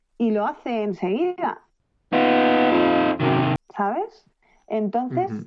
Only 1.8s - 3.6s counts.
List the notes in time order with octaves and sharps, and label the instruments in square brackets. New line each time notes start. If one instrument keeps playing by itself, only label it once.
[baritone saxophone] B3 [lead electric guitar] D#4 F4
[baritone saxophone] F2
[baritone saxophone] F#2 [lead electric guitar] C3 D#3